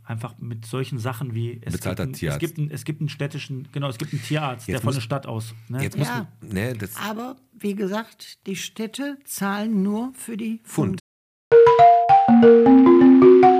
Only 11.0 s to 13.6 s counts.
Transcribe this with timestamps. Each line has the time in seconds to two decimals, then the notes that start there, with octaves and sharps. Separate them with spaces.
11.52 A#4
11.67 B5
11.79 F5
12.09 G5
12.28 A#3
12.43 A#4
12.66 C4
12.86 F4
13.01 C4
13.22 F#4
13.43 F#5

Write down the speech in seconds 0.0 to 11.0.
Einfach mit solchen Sachen wie es, Bezahlter gibt, einen, es, Tierarzt. gibt, einen, es gibt einen städtischen, genau, es gibt einen Tierarzt, der Jetzt von muss- der Stadt aus. Ne? Jetzt muss Ja. man, ne, das, Aber wie gesagt, die Städte zahlen nur für die Fund.